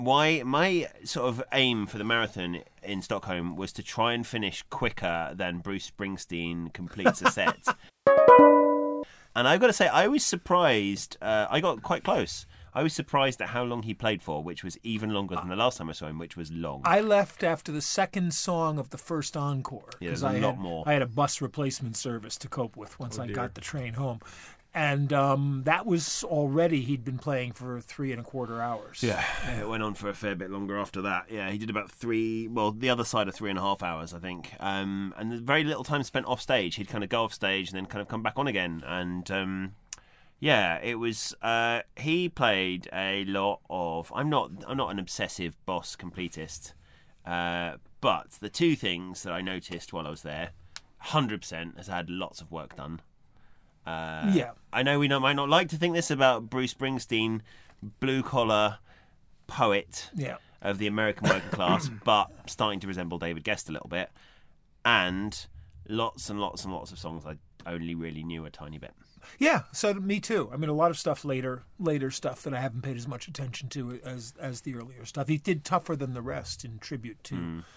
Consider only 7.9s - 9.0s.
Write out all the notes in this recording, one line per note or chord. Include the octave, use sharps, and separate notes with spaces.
C#5
D#5
B4
D4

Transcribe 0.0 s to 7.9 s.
why my sort of aim for the marathon in Stockholm was to try and finish quicker than Bruce Springsteen completes a set.